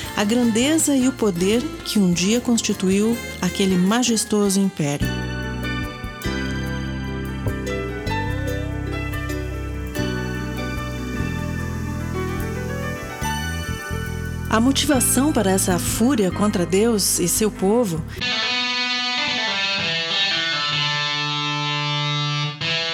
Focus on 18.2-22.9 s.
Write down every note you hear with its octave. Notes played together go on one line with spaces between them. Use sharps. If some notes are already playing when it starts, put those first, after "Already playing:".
B3
A3
B3
D4
B3
A3
G3
E3
G3
E3
D3
D3
E3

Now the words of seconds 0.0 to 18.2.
a grandeza e o poder que um dia constituiu aquele majestoso império. A motivação para essa fúria contra Deus e seu povo